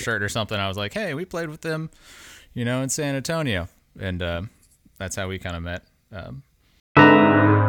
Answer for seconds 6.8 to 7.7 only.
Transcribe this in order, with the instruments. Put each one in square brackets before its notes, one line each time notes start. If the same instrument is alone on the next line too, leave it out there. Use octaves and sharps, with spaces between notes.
[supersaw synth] G#2 [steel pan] D3 [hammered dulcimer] C4 B4 D5 [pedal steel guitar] E5 A#5